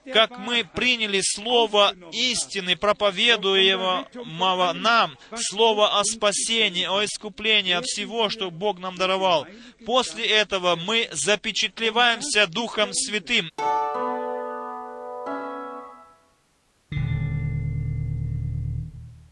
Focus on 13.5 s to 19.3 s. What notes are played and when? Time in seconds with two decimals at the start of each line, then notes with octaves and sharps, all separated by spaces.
13.58 A4 D5 F#5
13.94 B3
15.26 C#4 E5
16.92 D#1 D3